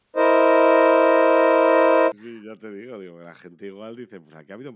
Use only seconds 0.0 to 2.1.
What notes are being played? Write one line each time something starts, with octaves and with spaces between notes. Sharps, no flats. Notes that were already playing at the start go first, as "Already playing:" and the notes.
E4 A#4 C5 D#5